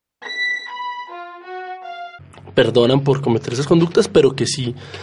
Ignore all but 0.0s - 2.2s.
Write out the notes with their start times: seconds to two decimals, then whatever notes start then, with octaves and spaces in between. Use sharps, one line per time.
0.24 B6
0.71 B5
1.12 F4
1.44 F#4
1.85 F5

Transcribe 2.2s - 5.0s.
perdonan por cometer esas conductas, pero que sí